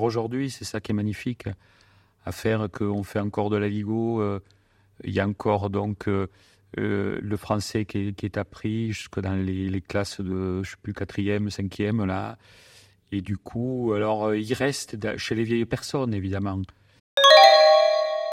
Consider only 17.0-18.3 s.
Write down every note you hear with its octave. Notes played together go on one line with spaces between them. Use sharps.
C#5
C#6
D#5
G5
E5